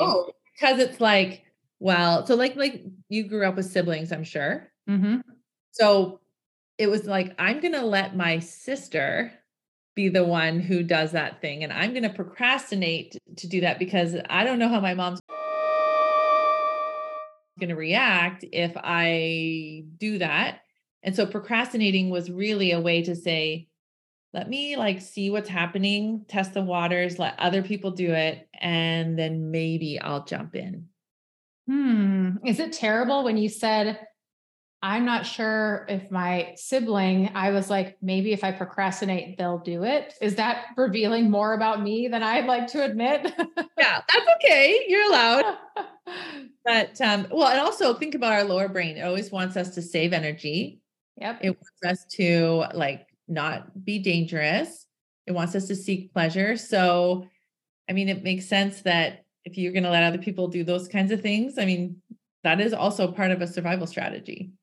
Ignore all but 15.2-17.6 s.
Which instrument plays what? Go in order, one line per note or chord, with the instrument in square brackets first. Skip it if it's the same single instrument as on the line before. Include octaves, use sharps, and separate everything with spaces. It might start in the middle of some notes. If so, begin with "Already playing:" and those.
[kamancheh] D#5 D6